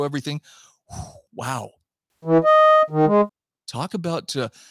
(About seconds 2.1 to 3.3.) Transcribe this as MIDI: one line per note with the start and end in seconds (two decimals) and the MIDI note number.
2.25 2.38 52
2.45 2.82 75
2.90 3.05 51
3.06 3.21 56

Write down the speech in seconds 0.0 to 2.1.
everything. Wow.